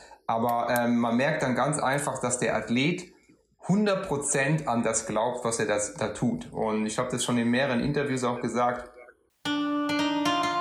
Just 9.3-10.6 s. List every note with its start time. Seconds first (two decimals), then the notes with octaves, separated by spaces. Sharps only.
9.45 D4
9.89 D4
9.99 D#4
10.25 F4
10.43 F4